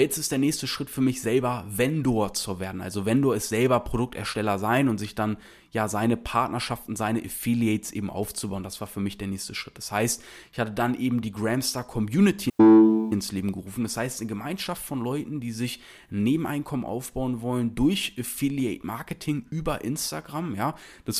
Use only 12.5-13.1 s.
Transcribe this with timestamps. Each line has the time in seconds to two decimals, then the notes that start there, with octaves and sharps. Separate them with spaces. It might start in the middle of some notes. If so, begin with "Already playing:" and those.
12.59 A2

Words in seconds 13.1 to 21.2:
ins Leben gerufen. Das heißt, eine Gemeinschaft von Leuten, die sich ein Nebeneinkommen aufbauen wollen durch Affiliate Marketing über Instagram. Ja, das